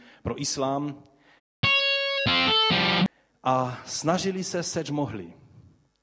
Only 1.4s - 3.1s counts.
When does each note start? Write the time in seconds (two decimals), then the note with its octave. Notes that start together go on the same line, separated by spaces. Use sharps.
1.64 C#5
2.27 C4 F4
2.47 A4
2.71 F3 G3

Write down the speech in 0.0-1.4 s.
pro islám